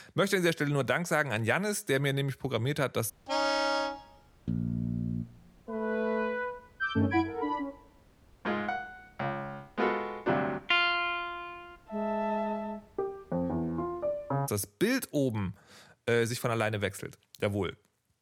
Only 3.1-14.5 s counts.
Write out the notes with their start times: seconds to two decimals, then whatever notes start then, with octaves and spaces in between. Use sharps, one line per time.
3.29 C#4 D#4 G#5
4.48 A#1
5.69 A3 B4
6.80 D6 E6 G6
6.95 G2 D#3 A3 C#4 A4
7.10 F#2 E4 F#5 B5 G#6 D7
7.25 A4 A#4 F#5
7.41 D4 B5
7.59 C#4
8.45 G#2 G#3 F4
8.68 F#5
9.19 C#2
9.78 G#3 B3 F4 F#4 A4
10.26 D2 G2 C3 F#3 D4
10.70 F4
11.91 G#3 E5 A5
12.98 G4
13.32 F2
13.50 E2
13.78 F4
14.02 D5
14.30 C#3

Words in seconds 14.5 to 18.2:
das Bild oben äh, sich von alleine wechselt. Jawohl.